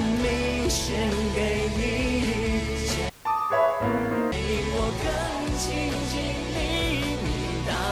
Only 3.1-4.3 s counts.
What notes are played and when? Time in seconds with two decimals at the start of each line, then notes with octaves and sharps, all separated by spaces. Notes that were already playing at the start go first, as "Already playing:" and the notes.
3.25 A5 D6 D#6
3.50 G#4 B4 C#5 E5 B5
3.80 A1 A#3 B3
4.11 A#3 D#4 C5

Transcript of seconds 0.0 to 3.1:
命献给你，牵